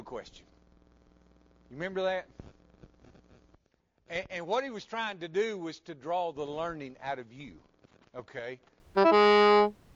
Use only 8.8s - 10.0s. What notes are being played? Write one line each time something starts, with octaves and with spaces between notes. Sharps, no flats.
G3
E4
G#3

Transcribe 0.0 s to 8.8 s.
question. You remember that? And, and what he was trying to do was to draw the learning out of you, okay?